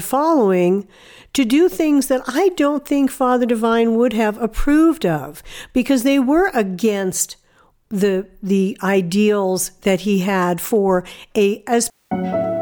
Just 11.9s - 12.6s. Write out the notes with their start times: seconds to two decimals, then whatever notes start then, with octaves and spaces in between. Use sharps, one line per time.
12.11 F#3 F#5
12.32 A2 E5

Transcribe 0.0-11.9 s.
following to do things that I don't think Father Divine would have approved of because they were against the the ideals that he had for a as